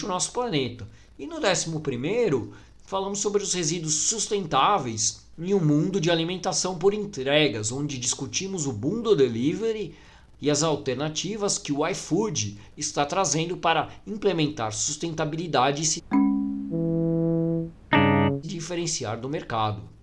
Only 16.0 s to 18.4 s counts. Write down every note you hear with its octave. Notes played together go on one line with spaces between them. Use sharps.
G#3 C#4
E3
G2 C#3 D4 D#4